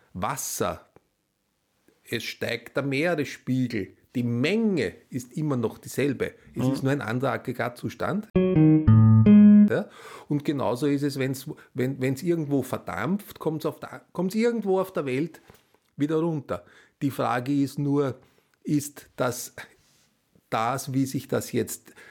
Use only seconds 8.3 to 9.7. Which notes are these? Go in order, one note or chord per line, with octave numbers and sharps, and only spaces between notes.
F#3
D#3
A2
G#3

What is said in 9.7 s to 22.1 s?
Ja? Und genauso ist es, wenn's, wenn es irgendwo verdampft, kommt es irgendwo auf der Welt wieder runter. Die Frage ist nur, ist das, das wie sich das jetzt